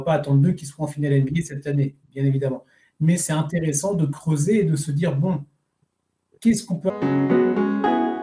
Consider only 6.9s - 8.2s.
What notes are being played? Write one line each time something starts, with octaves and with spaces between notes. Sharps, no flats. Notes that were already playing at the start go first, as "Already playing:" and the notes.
Already playing: G#3 B3
C#3 F#3
F#3 G#3 B3 F#4
G#3 C#4
B3 E4 F#4 G#4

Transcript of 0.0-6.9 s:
pas attendre d'eux qu'ils soient en finale NBA cette année, bien évidemment mais c'est intéressant de creuser et de se dire, bon, qu'est-ce qu'on peut